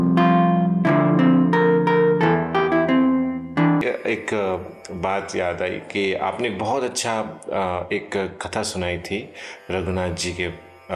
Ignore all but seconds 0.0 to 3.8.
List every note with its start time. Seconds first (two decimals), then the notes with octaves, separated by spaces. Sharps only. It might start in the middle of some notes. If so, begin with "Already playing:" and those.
Already playing: C2 C3 F3
0.17 F4
0.85 D2 D3 F3 E4
1.19 C4
1.53 A#4
1.87 A#4
2.21 E2 E3 A4
2.55 G4
2.72 E4
2.89 C4
3.57 E3 D4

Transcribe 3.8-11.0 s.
एक बात याद आई कि आपने बहुत अच्छा एक कथा सुनाई थी रघुनाथ जी के